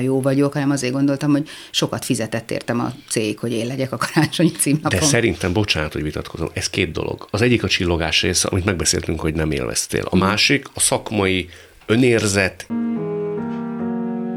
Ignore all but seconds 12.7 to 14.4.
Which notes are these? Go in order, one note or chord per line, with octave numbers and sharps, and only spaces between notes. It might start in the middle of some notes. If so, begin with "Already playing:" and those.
Already playing: G#2 A#3 D4
E3 G#3
G3 A#3
F#3 A#3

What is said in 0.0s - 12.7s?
jó vagyok, hanem azért gondoltam, hogy sokat fizetett értem a cég, hogy én legyek a karácsonyi címlapon. De szerintem, bocsánat, hogy vitatkozom, ez két dolog. Az egyik a csillogás része, amit megbeszéltünk, hogy nem élveztél. A másik a szakmai önérzet,